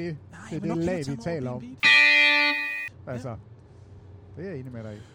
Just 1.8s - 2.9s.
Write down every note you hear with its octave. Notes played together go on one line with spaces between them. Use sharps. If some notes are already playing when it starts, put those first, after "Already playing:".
D4 A#6 B6 D#7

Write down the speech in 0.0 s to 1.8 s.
jeg det, er det lag, vi taler om.